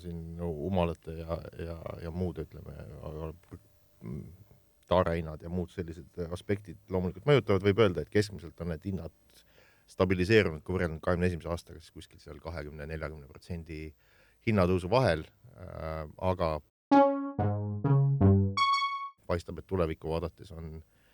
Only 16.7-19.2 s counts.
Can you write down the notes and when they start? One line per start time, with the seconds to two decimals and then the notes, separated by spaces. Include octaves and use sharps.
16.91 C#4
17.39 G#2
17.84 C#3
18.21 G2
18.57 C#6
18.73 C#6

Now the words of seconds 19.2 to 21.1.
paistab, et tulevikku vaadates on,